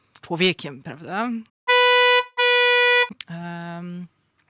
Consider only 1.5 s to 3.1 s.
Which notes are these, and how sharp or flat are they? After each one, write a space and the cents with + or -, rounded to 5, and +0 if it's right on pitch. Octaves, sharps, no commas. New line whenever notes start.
B4 +0
B4 -15